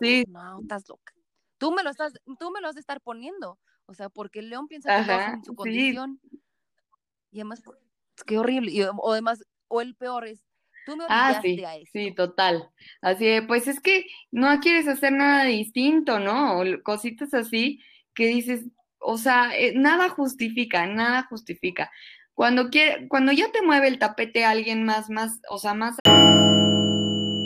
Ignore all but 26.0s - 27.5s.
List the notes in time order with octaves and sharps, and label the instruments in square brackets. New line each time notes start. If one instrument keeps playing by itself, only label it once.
[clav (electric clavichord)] G#2 E3 G#3 C#4 F4 [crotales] F#7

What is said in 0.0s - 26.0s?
Sí. No, estás loca. Tú me lo estás, tú me lo has de estar poniendo. O sea, porque el león piensa que en su condición. Y además, qué horrible. Y, o además, o el peor es, Tú me ah, sí, a eso. sí, total. Así de, pues es que no quieres hacer nada distinto, ¿no? O cositas así que dices, o sea, eh, nada justifica, nada justifica. Cuando quiere, cuando ya te mueve el tapete a alguien más, más, o sea, más